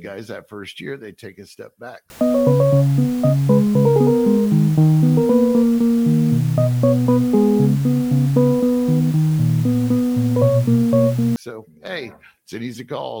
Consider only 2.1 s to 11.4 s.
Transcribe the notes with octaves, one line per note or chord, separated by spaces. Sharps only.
B3 D#5
C#5
C#3 B4
C#5
C#3
B3
C#3 D#5
G#3 B4
C#3 B4
A#4
B3 G#4
A#4
G#3
D#3
D#3
B3
A#4
A#3 B4
A#3
A#3
D#3
B2
B2 D#5
B3 C#5
B3 B4
G#3 G#4
C#3
B3
C#3
B3 B4
B3
D#3
D#3
A#2
B3
B3
A#2
B4
B2 C#5
A#3
B2 C#5
A#3